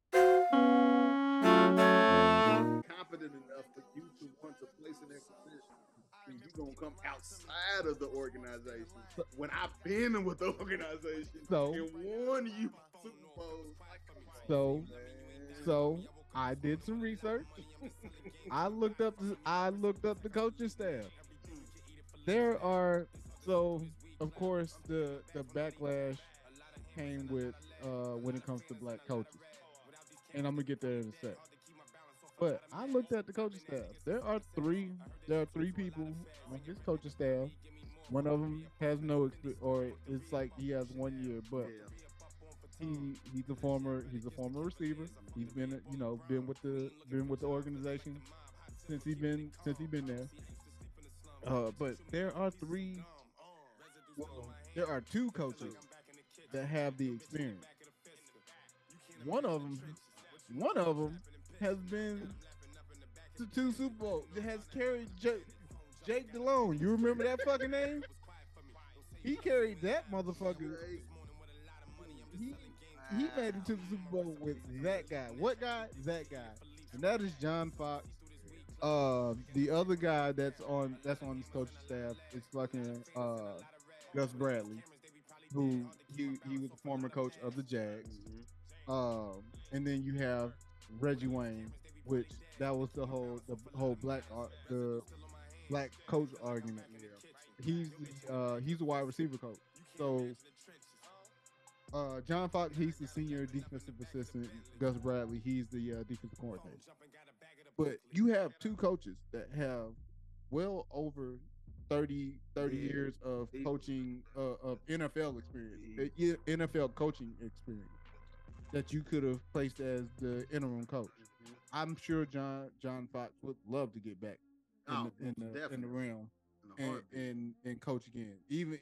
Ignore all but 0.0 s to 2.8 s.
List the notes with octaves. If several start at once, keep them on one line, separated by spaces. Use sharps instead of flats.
F#4 C5 F5
B3 C#4
F#3 A3 F4
A3 C#5
F2
A#2 D#4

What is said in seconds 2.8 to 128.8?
competent enough for you to want to place in that position. And you gonna come outside of the organization when I've been with the organization So- and won you Super Bowls. So Man. so I did some research. I looked up the, I looked up the coaching staff. There are so of course the the backlash came with uh when it comes to black coaches. And I'm gonna get there in a sec. But I looked at the coaching staff. There are three there are three people on this coaching staff. One of them has no experience or it's like he has one year, but he he's a former he's a former receiver. He's been you know been with the been with the organization since he been since he been there. Uh, but there are three. Well, there are two coaches that have the experience. One of them, one of them has been to two Super Bowl. Has carried Jake, Jake Delhomme. You remember that fucking name? He carried that motherfucker he, he made it to the Super Bowl with that guy. What guy? That guy. And that is John Fox. Uh, the other guy that's on that's on his coaching staff is fucking uh Gus Bradley, who he he was the former coach of the Jags. Um, and then you have Reggie Wayne, which that was the whole the whole black ar- the black coach argument. He's uh he's a wide receiver coach. So uh, John Fox, he's the senior defensive assistant. Gus Bradley, he's the uh, defensive coordinator. But you have two coaches that have well over 30, 30 Yeah. years of coaching, uh, of NFL experience, uh, yeah, NFL coaching experience that you could have placed as the interim coach. I'm sure John John Fox would love to get back in, Oh, the, in, the, in the realm In and, and and coach again. Even